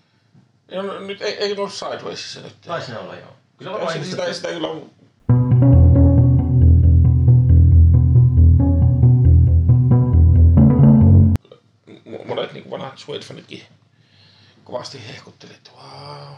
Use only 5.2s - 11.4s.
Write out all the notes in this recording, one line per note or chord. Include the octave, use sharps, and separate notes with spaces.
B2 B3
B2
C#4
E2
E2 C#4
B2
B2
E2
E2
B2
B2
E2
E2
B2
B2
E2
E2 C#4
B2
B2
E2
E2
B2
B2 B3
E2
E2
C#3 A3
B3
C#3 A3
F#2